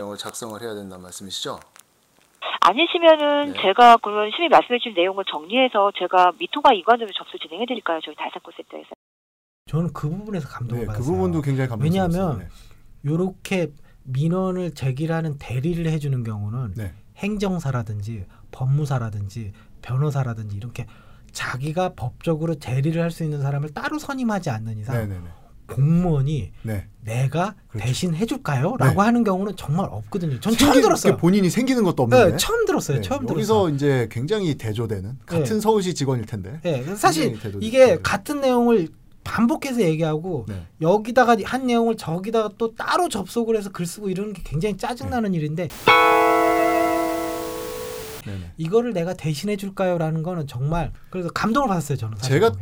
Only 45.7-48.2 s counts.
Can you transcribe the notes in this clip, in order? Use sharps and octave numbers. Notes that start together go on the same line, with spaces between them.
E4 A4 B4 E5 F5 G#5 C#6 E6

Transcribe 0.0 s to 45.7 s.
내용을 작성을 해야 된다는 말씀이시죠? 아니시면은 네. 제가 그러면 시민 말씀해 주신 내용을 정리해서 제가 미통과 이관으로 접수 진행해 드릴까요? 저희 달산콜센터에서. 저는 그 부분에서 감동을 네, 그 받았어요. 부분도 굉장히 감동스러웠어요. 왜냐하면 요렇게 민원을 제기하는 대리를 해주는 경우는 네. 행정사라든지 법무사라든지 변호사라든지 이렇게 자기가 법적으로 대리를 할 수 있는 사람을 따로 선임하지 않는 이상 네, 네, 네. 공무원이 네. 내가 그렇죠. 대신 해줄까요? 라고 하는 경우는 정말 없거든요. 전 처음 들었어요. 본인이 생기는 것도 없는데. 네, 처음 들었어요. 네, 처음 여기서 들었어요. 이제 굉장히 대조되는 같은 네. 서울시 직원일 텐데. 네, 사실 이게 같은 내용을 반복해서 얘기하고 네. 여기다가 한 내용을 저기다가 또 따로 접속을 해서 글 쓰고 이러는 게 굉장히 짜증나는 일인데